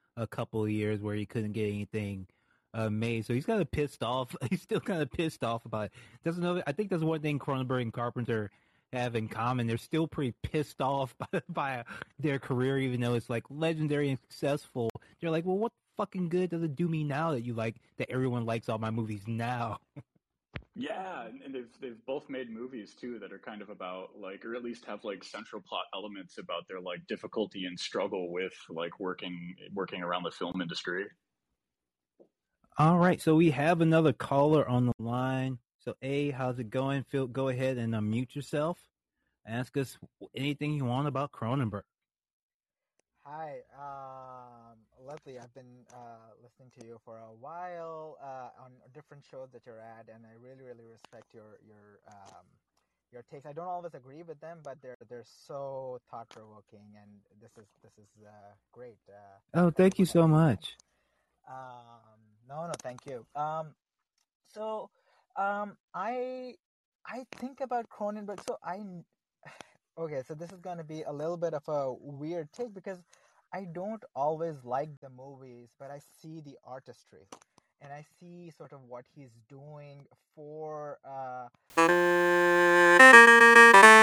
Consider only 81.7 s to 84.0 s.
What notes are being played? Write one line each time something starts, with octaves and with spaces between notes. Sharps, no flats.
E3
F3
C4
A#3
A#3
A#3
A#3
G3
A3